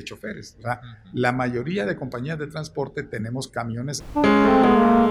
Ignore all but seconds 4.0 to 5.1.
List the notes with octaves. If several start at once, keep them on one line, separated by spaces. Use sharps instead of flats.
D4
G#3 C#4
A3
C4
G#3 B3
A#3
A3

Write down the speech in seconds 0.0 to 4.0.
choferes. La mayoría de compañías de transporte tenemos camiones